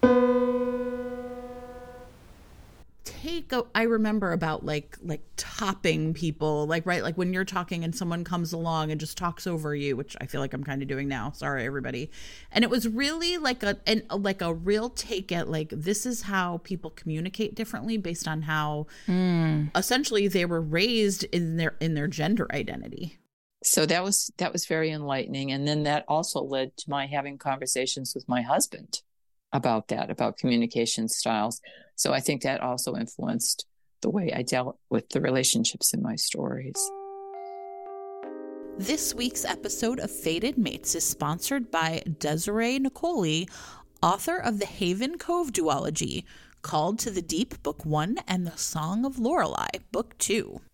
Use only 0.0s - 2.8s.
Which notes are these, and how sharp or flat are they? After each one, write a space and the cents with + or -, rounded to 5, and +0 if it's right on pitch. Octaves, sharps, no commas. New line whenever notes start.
B3 -15 B4 +40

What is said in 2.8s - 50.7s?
take a, I remember about like like topping people like right like when you're talking and someone comes along and just talks over you which I feel like I'm kind of doing now sorry everybody. And it was really like a and like a real take at like this is how people communicate differently based on how hmm. essentially they were raised in their in their gender identity. So that was that was very enlightening. And then that also led to my having conversations with my husband about that about communication styles so i think that also influenced the way i dealt with the relationships in my stories This week's episode of Fated Mates is sponsored by Desiree Nicoli, author of the Haven Cove duology, Called to the Deep, Book One, and The Song of Lorelei, Book Two.